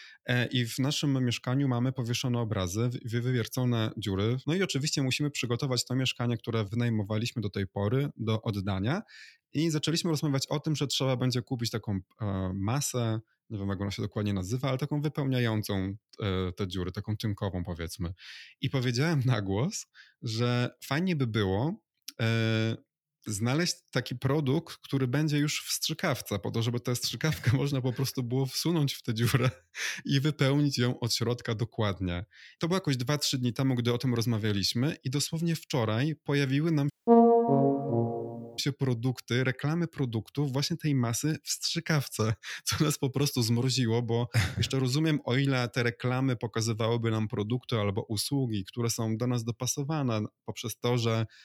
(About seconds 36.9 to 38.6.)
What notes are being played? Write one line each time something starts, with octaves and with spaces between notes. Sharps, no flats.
A#3
C#3
A#2